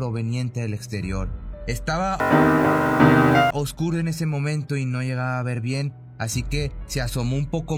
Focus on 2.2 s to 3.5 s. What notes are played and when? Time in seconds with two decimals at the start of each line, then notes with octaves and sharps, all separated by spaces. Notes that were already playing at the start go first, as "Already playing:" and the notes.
Already playing: F1
2.30 E2 C3 D#3
2.65 F1
3.00 E2 C3 D#3
3.35 F5